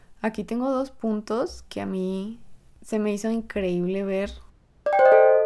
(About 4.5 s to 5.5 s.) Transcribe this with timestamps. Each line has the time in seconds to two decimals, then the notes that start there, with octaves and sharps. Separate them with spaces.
4.86 D5
4.93 G5
4.99 C5
5.05 D#5
5.12 A4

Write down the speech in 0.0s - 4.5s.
Aquí tengo dos puntos que a mí se me hizo increíble ver